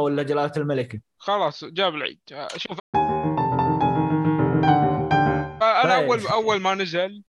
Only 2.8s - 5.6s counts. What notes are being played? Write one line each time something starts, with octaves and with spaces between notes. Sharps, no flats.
D#2 G#5
D#2
D#3
F1 A5
F1
A5
D#3
F1 G#5
D#3
D#3
D#3
F1
D#3
G5
D3 F#5
D#2
D#2
D3 G5
D#2